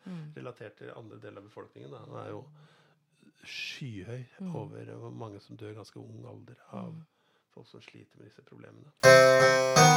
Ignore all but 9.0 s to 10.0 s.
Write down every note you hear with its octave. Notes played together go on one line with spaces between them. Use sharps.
C3 C4
C3
D#3 B3